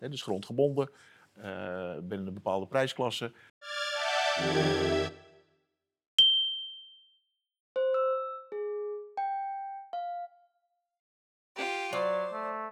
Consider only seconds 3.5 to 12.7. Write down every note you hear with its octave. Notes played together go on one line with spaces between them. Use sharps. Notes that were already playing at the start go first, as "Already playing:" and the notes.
D5 F6 G#6 A6
D5 E5 F#5 A5 D6 G6
F2 D#3 G4 G#6
E5
G7
C5
E6
G#4
G5
F5
F4 G4
F#3 C5 D5
A3